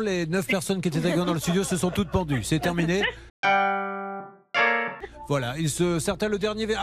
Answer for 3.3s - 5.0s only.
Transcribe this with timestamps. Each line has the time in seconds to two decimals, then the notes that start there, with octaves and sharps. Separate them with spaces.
3.43 G3 F#5 G5
4.54 A#3 A4 C#5 D5 F5